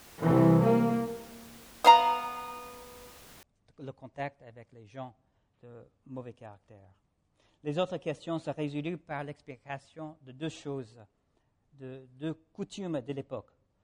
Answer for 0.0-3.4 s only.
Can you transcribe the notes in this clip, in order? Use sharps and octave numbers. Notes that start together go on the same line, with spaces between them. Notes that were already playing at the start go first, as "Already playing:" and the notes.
C2 E3
A#3
B3 F5 A#5